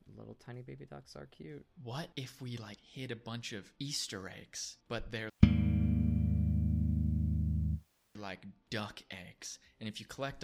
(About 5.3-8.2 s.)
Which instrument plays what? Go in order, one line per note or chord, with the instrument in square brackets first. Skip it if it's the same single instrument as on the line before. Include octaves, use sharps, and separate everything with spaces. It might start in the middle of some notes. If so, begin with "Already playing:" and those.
[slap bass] D#2 G#2 G3 A#3